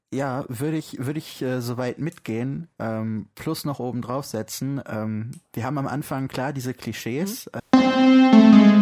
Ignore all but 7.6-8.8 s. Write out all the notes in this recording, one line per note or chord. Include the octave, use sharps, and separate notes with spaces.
C4
A3
G#3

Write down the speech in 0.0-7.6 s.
ja, würde ich, würde ich äh, soweit mitgehen, ähm, plus noch oben drauf setzen. Ähm, wir haben am Anfang klar diese Klischees, mhm.